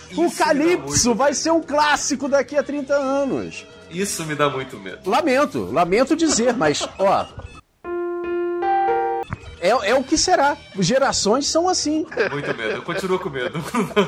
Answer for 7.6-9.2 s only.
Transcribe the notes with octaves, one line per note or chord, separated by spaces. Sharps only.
F4
F4
G4
A#4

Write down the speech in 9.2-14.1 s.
é, é o que será. Gerações são assim. Muito medo, eu continuo com medo.